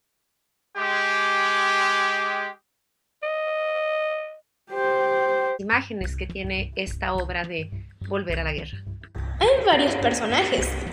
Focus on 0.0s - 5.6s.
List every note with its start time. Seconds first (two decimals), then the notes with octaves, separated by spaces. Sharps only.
0.77 G#3 G4
3.23 D#5
4.71 G4 C5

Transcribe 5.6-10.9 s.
imágenes que tiene esta obra de Volver a la Guerra. Hay varios personajes.